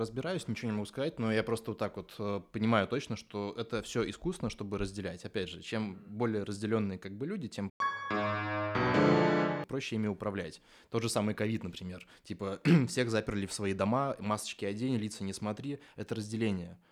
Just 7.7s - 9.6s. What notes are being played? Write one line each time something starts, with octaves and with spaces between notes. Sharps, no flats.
C#6 G#6
G#2
B1 G2 B2
D3 E3 F3 G#3 D4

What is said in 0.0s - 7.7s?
разбираюсь, ничего не могу сказать, но я просто вот так вот э, понимаю точно, что это все искусственно, чтобы разделять. Опять же, чем более разделенные как бы люди, тем